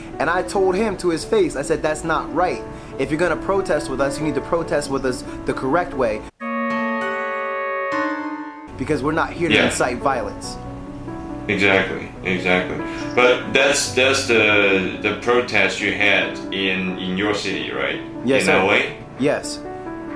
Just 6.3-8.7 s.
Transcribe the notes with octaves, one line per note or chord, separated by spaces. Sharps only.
A#3 C#5 D#5
A3
G4 F#5
D4 D#4 C5